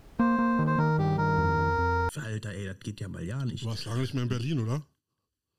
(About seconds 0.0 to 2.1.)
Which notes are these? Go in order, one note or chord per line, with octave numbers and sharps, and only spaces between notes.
A#3 C5
A#3
D#3
C5
D#3 A#4
G2 G4
D#3 A#4
F2
F2
F2